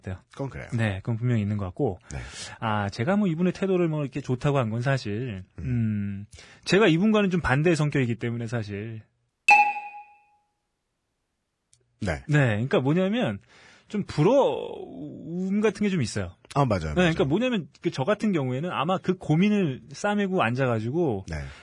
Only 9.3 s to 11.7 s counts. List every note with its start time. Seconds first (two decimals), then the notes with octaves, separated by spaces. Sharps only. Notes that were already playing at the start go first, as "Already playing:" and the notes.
9.48 G#5 E7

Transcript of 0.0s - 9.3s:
같아요. 그건 그래요. 네, 그건 분명히 있는 것 같고, 네. 아, 제가 뭐 이분의 태도를 뭐 이렇게 좋다고 한 건 사실, 음, 제가 이분과는 좀 반대의 성격이기 때문에 사실,